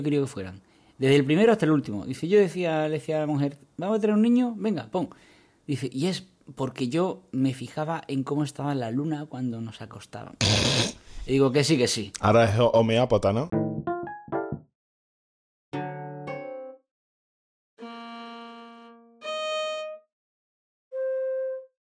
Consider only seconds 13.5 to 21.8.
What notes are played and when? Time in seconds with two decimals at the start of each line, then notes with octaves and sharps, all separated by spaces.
13.52 A2 D#3 B4
13.87 F4
14.07 G#5
14.32 E4 G4 A4 D5 F5
15.73 D3 F#3
16.27 C4 C#5
17.80 A#3
19.22 D#5
20.92 C5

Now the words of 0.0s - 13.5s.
quería que fueran. Desde el primero hasta el último. Dice, yo decía, le decía a la mujer, ¿vamos a tener un niño? Venga, pon. Dice, y es porque yo me fijaba en cómo estaba la luna cuando nos acostábamos. Y digo que sí, que sí. Ahora es homeópata, ¿no?